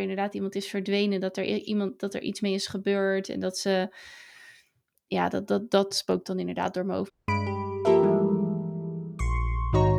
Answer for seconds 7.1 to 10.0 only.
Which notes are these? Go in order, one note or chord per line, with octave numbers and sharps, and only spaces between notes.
G2 G#3 B5 D7
G4
F3 A#3 G4 A4 A#4 E5
E3 G3 G#3
A#1 C6 C#6
G#2 D#3 D#4 F#4 C#5 A#5